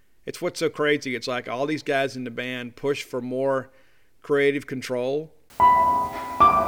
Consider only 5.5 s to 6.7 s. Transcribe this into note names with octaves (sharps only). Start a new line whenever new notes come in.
B5
D6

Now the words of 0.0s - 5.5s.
It's what's so crazy. It's like all these guys in the band pushed for more creative control,